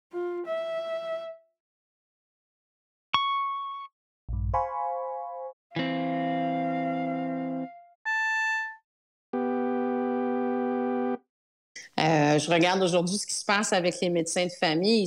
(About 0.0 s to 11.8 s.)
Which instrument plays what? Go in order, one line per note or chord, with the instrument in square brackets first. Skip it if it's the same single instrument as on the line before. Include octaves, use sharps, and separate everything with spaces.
[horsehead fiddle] F4
E5
[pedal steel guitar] C#6
[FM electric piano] A#1 G2
C5 F5 G#5 B5 C#6
[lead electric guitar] E3 C4 [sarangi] F5
[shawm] A5
[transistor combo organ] B3 G4